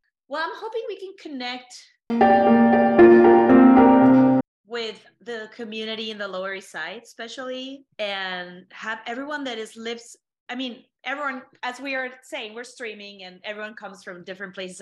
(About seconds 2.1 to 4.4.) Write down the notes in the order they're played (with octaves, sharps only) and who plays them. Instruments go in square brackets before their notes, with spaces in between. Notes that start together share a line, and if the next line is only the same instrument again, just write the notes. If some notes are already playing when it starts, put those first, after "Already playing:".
Already playing: [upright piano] A#3
G4 D5
A#3
G4 D5
[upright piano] A#3 [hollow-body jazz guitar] F4
[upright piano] D4 G4 A#4
[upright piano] A#3 [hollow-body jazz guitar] C4
[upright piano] D4 G4 A#4
C3